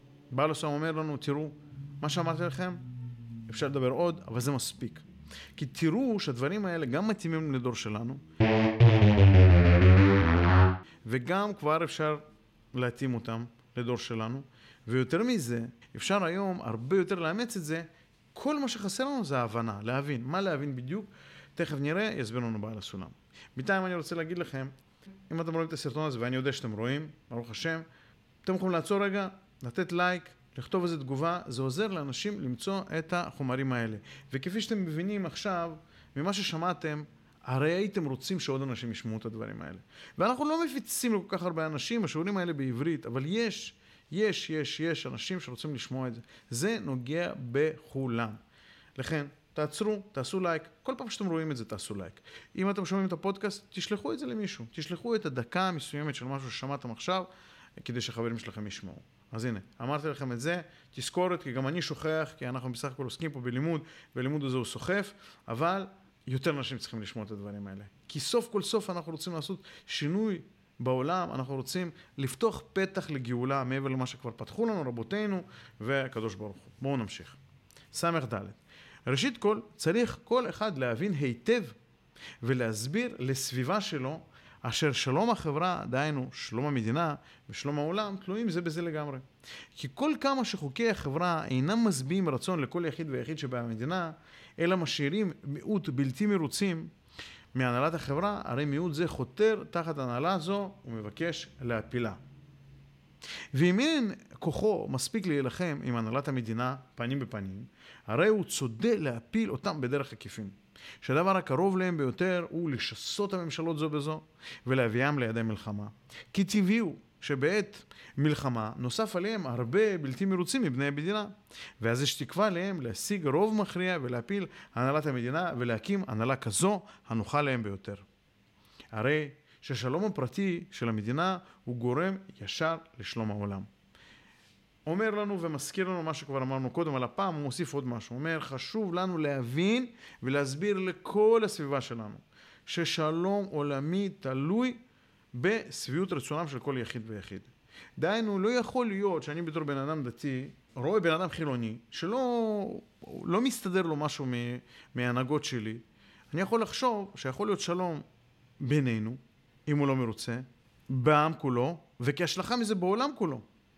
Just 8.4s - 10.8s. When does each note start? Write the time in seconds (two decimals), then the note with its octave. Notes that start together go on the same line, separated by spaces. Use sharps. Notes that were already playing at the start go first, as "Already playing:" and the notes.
Already playing: A2
8.80 A#2
8.86 A2
9.01 G#2
9.17 G2
9.33 F#2
9.50 F2
9.64 F2
9.81 F#2
9.96 G2
10.21 E2
10.35 F2
10.49 F#2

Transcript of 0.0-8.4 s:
בעל הסולם אומר לנו, תראו, מה שאמרתי לכם, אפשר לדבר עוד, אבל זה מספיק. כי תראו שהדברים האלה גם מתאימים לדור שלנו,